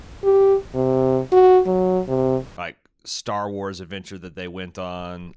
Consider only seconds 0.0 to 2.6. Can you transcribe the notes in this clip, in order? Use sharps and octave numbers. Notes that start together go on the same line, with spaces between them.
G4
C3
F#4
F#3
C3